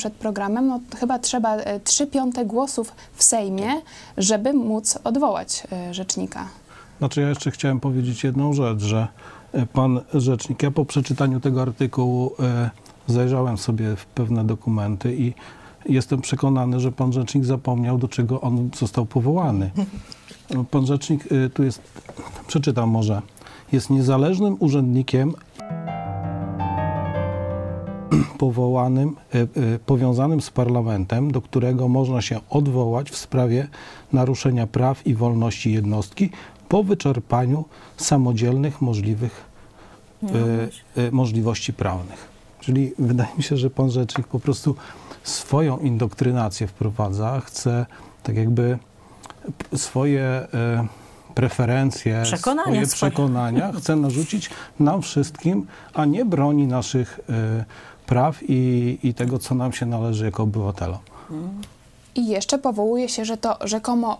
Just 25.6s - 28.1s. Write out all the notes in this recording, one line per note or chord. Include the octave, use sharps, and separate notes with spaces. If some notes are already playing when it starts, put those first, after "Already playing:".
Already playing: G#3 E5 F#5
E3
A1 F5 G5
G2
A1
G3
F#2 G5 A5
D#3 C#5 D#5
F#2 D5
C#5
F#2 C5 D5
F#2
G3
E3
G3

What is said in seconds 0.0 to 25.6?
przed programem, no chyba trzeba e, trzy piąte głosów w Sejmie, żeby móc odwołać Rzecznika. Znaczy ja jeszcze chciałem powiedzieć jedną rzecz, że pan rzecznik, ja po przeczytaniu tego artykułu zajrzałem sobie w pewne dokumenty i jestem przekonany, że pan rzecznik zapomniał, do czego on został powołany. Pan rzecznik e, tu jest, przeczytam może, jest niezależnym urzędnikiem